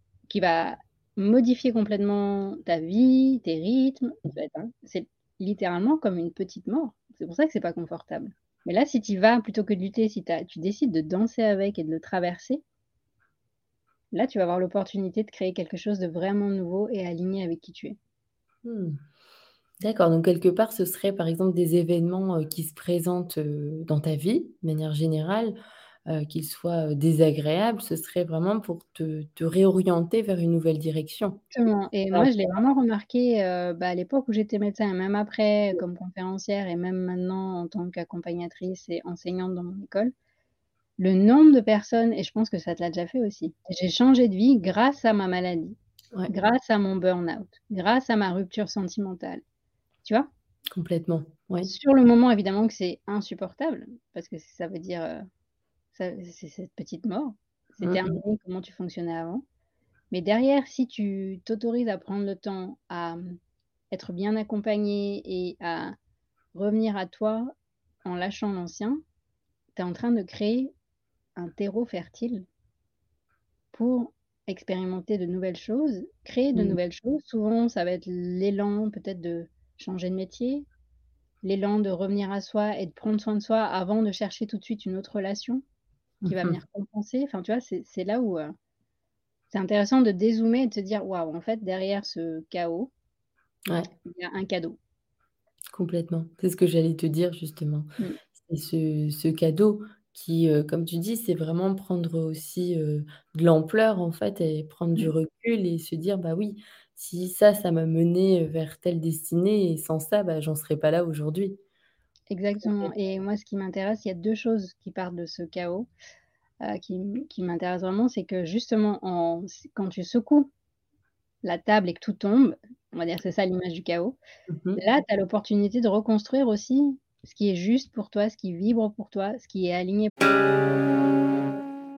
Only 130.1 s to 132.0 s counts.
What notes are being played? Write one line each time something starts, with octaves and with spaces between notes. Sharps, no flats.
C#3 G3 G#3 C#4 G4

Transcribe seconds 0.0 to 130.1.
qui va modifier complètement ta vie, tes rythmes, hein. C'est littéralement comme une petite mort. C'est pour ça que c'est pas confortable. Mais là, si tu vas plutôt que de lutter, si tu décides de danser avec et de le traverser là, tu vas avoir l'opportunité de créer quelque chose de vraiment nouveau et aligné avec qui tu es. Mmh. D'accord, donc quelque part, ce serait, par exemple, des événements, heu, qui se présentent, heu, dans ta vie, de manière générale, heu, qu'ils soient, heu, désagréables, ce serait vraiment pour te te réorienter vers une nouvelle direction? Exactement et moi, je l'ai vraiment remarqué, heu, bah, à l'époque où j'étais médecin et même après comme conférencière et même maintenant en tant qu'accompagnatrice et enseignante dans mon école. Le nombre de personnes et je pense que ça te l'a déjà fait aussi. J'ai changé de vie grâce à ma maladie, Ouais. grâce à mon burn-out, grâce à ma rupture sentimentale. Tu vois? Complètement, oui. Sur le moment, évidemment que c'est insupportable parce que ça veut dire, c'est cette petite mort. C'est Mmh mh. terminé comment tu fonctionnais avant. Mais derrière, si tu t'autorises à prendre le temps à, mmh, être bien accompagné et à revenir à toi en lâchant l'ancien, tu es en train de créer un terreau fertile pour expérimenter de nouvelles choses, créer de Mmh. nouvelles choses. Souvent, ça va être l'élan peut-être de changer de métier, l'élan de revenir à soi et de prendre soin de soi avant de chercher tout de suite une autre relation qui va mh. venir compenser. Enfin, tu vois, c'est là où, heu, c'est intéressant de dézoomer et de se dire: «Waouh, en fait, derrière ce chaos» Ouais. «il y a un cadeau». Complètement. C'est ce que j'allais te dire justement. Mmh. C'est ce ce cadeau qui, heu, comme tu dis, c'est vraiment prendre aussi, heu, de l'ampleur en fait et prendre du Mmh. recul et se dire: «Bah oui, si ça, ça m'a mené, vers telle destinée et sans ça, bah, j'en serais pas là aujourd'hui». Exactement et moi, ce qui m'intéresse, il y a 2 choses qui partent de ce chaos, heu, qui qui m'intéressent vraiment. C'est que justement en quand tu secoues la table et que tout tombe, on va dire, c'est ça l'image du chaos. Mmh mh. Là, tu as l'opportunité de reconstruire aussi ce qui est juste pour toi, ce qui vibre pour toi, ce qui est aligné